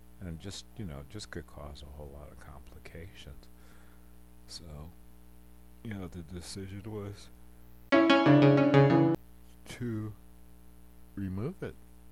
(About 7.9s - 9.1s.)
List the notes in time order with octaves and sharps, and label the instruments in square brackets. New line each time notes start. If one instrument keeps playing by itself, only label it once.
[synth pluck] C#4 [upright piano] E4
[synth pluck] C#4
[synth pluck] C#3 [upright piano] D4
[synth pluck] C#3
C#4
C#3
[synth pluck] C#3 [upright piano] E3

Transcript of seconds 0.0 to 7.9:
and just, you know, just could cause a whole lot of complications. So, you know, the decision was